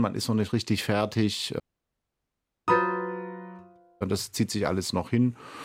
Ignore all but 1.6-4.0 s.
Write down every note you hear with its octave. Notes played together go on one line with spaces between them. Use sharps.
F#3 F4 B4 C5 A#5 B5 D#6 A6